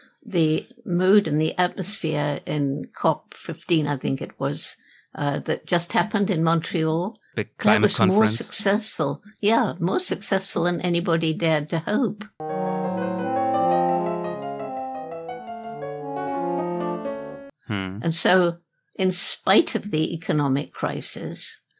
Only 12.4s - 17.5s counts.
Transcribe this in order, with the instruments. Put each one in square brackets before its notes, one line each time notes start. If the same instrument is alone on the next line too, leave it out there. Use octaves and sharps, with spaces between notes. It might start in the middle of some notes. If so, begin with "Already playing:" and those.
Already playing: [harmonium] D#3
[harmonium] F#3 [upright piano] C#5
[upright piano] C#5
[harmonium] A2 [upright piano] C5
[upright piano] B4
C5
[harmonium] C4 [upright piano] B4
[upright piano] C#5
[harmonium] F3 [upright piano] D5
[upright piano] D#5
[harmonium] G#3 [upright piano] E5
[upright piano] E5
[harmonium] C#3 [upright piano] D#5
[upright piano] F5
[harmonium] C4 [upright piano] E5
[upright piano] E5
[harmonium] E3 [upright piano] D#5
[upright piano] E5
[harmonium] A3 [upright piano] F#5
[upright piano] F5
[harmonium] D3 [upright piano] F5
[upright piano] C#5
[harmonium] C#4
[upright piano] F#4
F#4
[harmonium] F3 [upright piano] F4
[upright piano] D#4
[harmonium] A3
[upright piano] D4
[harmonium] D2 [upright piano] C#4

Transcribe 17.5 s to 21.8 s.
Hmm. And so, in spite of the economic crisis,